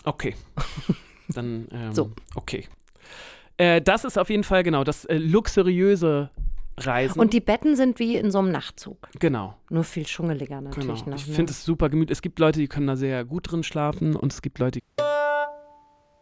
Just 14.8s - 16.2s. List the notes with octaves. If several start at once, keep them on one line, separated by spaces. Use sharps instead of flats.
D4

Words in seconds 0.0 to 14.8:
Okay. Dann, ähm, So. okay. Äh, das ist auf jeden Fall genau das äh, luxuriöse Reisen. Und die Betten sind wie in so einem Nachtzug. genau, Nur viel schummeliger genau. natürlich noch. Ich ne? finde es super gemütlich. Es gibt Leute, die können da sehr gut drin schlafen und es gibt Leute, die